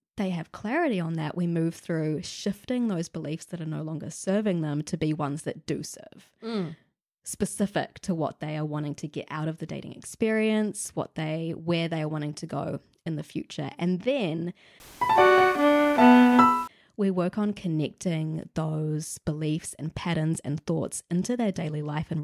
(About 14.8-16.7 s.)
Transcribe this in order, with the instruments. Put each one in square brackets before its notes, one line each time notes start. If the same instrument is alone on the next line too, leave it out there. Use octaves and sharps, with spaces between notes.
[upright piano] B5
A5
[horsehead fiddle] F#4 [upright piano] D5 F#5
[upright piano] D5 F#5
[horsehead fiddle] D4
[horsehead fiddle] B3 [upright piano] E5 A5
[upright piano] B5 E6